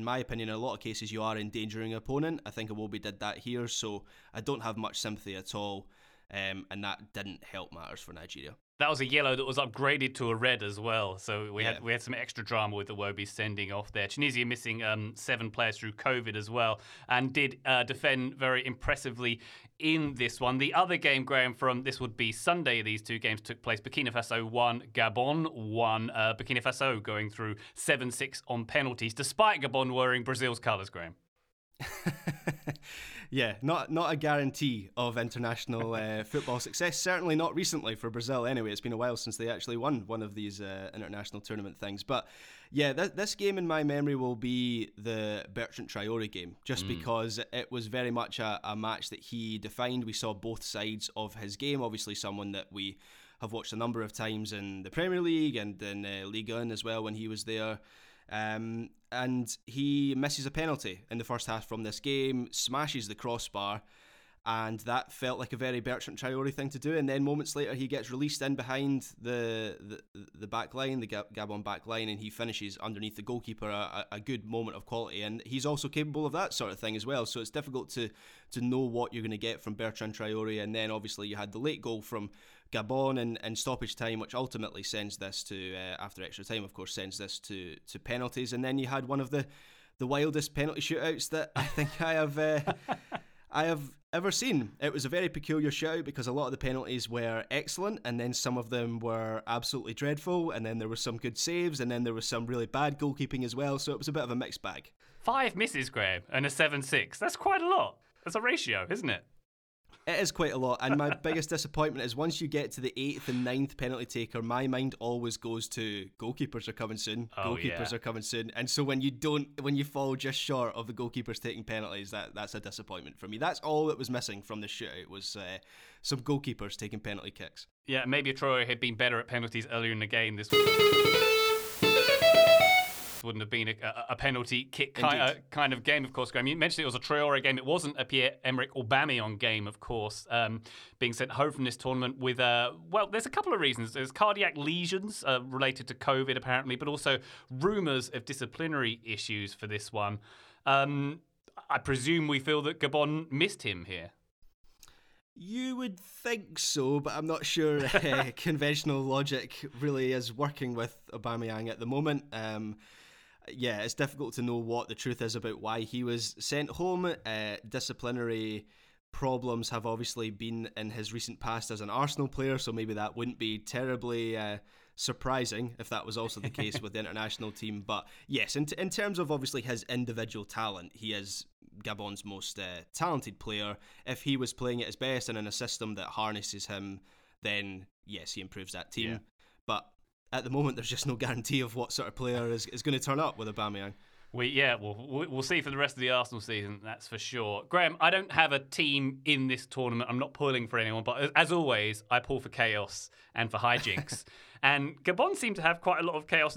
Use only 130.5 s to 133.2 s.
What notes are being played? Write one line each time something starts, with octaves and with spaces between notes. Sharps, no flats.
G#4
A4
G#4
G#4
A4
B4
A4
A4
B4
C#5
E5
E5
E5
F#5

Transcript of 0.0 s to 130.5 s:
my opinion, in a lot of cases, you are endangering an opponent. I think Iwobi did that here, so I don't have much sympathy at all, um, and that didn't help matters for Nigeria. That was a yellow that was upgraded to a red as well. So we yeah. had we had some extra drama with the Iwobi sending off there. Tunisia missing um, seven players through COVID as well, and did uh, defend very impressively in this one. The other game, Graham, from this would be Sunday. These two games took place. Burkina Faso won, Gabon won. Uh, Burkina Faso going through seven six on penalties, despite Gabon wearing Brazil's colours, Graham. yeah, not not a guarantee of international uh, football success. Certainly not recently for Brazil. Anyway, it's been a while since they actually won one of these uh, international tournament things. But yeah, th- this game in my memory will be the Bertrand Traore game, just mm. because it was very much a, a match that he defined. We saw both sides of his game. Obviously, someone that we have watched a number of times in the Premier League and in uh, Ligue 1 as well when he was there. Um, and he misses a penalty in the first half from this game, smashes the crossbar, and that felt like a very Bertrand Traore thing to do. And then moments later, he gets released in behind the the, the back line, the Gabon back line, and he finishes underneath the goalkeeper. A, a, good moment of quality, and he's also capable of that sort of thing as well. So it's difficult to to know what you're going to get from Bertrand Traore. And then obviously you had the late goal from Gabon in, in stoppage time, which ultimately sends this to uh, after extra time, of course, sends this to to penalties. And then you had one of the the wildest penalty shootouts that I think I have. Uh, I have ever seen. It was a very peculiar show because a lot of the penalties were excellent, and then some of them were absolutely dreadful, and then there were some good saves, and then there was some really bad goalkeeping as well. So it was a bit of a mixed bag. Five misses, Graham, and a seven-six. That's quite a lot. That's a ratio, isn't it? It is quite a lot, and my biggest disappointment is once you get to the eighth and ninth penalty taker, my mind always goes to goalkeepers are coming soon. Oh, goalkeepers yeah. are coming soon, and so when you don't, when you fall just short of the goalkeepers taking penalties, that that's a disappointment for me. That's all that was missing from the shootout was uh, some goalkeepers taking penalty kicks. Yeah, maybe if Traore had been better at penalties earlier in the game, this